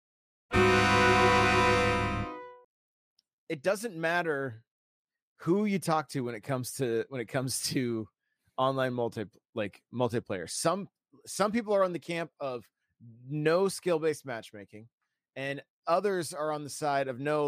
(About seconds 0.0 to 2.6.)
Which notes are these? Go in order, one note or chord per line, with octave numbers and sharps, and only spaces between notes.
D1 G#2 G3 C4 D#4 F4 F#4 B4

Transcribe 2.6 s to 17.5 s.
It doesn't matter who you talk to when it comes to when it comes to online multi like multiplayer. Some some people are on the camp of no skill based matchmaking, and others are on the side of no.